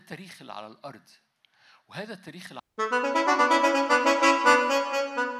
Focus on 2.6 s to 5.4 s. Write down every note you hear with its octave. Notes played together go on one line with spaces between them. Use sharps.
A3
B3
C#4
C#4 E4
D4 F#4
B3 D4
C#4 E4
C#4 E4
C#4
B3 D4
C#4 E4
C#4 E4
B3 D4
C#4
C#4
B3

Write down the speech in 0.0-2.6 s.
التاريخ اللي على الأرض. وهذا التاريخ اللي